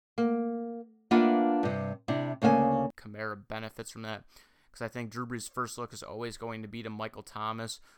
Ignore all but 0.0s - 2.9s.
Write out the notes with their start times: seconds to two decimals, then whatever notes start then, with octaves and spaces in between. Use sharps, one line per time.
0.18 A#3
1.11 A#3 D4 F4 B4 E5 F#5
1.63 G2 C3
2.08 C3 D4 E4
2.42 D2 C#3 A#3 E5 G#5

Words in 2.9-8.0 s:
Kamara benefits from that because I think Drew Brees' first look is always going to be to Michael Thomas